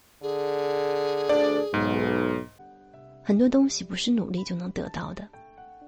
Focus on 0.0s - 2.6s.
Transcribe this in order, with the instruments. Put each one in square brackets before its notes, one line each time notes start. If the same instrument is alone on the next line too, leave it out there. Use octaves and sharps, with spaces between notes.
[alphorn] D3 [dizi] G#4
[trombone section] D2 D4 A4 [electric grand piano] D5
[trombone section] B1 [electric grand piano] G#2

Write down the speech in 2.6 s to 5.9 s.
很多东西不是努力就能得到的。